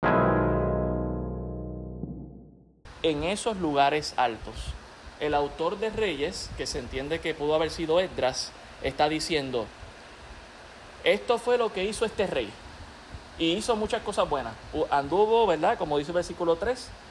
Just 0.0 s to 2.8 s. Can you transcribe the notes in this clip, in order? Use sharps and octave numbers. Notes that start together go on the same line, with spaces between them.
B1 D#3 F3 G#3 E4 G#5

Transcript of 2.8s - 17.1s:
en esos lugares altos. El autor de Reyes, que se entiende que pudo haber sido Esdras, está diciendo, esto fue lo que hizo este rey. Y hizo muchas cosas buenas. Anduvo, ¿verdad? Como dice el versículo 3,